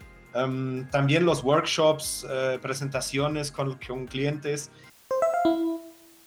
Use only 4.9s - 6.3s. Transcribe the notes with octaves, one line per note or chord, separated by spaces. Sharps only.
C5
E5
F5
E4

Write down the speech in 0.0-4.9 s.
Em, también los workshops, eh, presentaciones con, con, clientes,